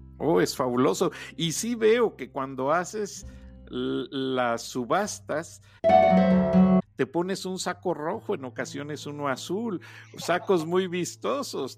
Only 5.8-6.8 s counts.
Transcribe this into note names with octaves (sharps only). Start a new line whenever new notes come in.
E5
A3 D5 F#5
D5 F#5
F#3
C5 E5
D2
F#3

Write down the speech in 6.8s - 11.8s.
te pones un saco rojo, en ocasiones uno azul, sacos muy vistosos,